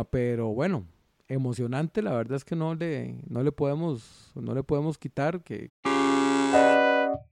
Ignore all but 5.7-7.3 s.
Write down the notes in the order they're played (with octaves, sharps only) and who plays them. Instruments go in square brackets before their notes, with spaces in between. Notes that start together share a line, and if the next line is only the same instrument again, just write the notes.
[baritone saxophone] C#3 [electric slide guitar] C#4 F4 G4
[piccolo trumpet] B4 [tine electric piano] D5 D#5 F#5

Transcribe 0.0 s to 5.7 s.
Pero bueno emocionante la verdad es que no le no le podemos no le podemos quitar que,